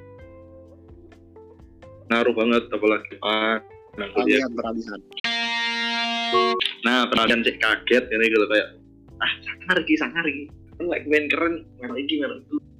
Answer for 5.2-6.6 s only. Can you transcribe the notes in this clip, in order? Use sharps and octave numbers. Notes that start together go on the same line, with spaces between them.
A#3
F#4 A#4 C#6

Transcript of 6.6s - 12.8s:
Nah, peralihan cek kaget ini gitu kayak ah sangar iki sangar iki. Kan lek pengen keren melok iki melok itu.